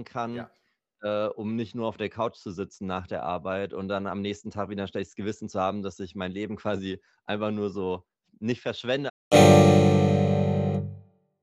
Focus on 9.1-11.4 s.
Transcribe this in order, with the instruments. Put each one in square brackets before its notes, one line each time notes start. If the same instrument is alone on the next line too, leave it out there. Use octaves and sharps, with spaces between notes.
[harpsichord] G2 A#2 D3 F3 F#3 G4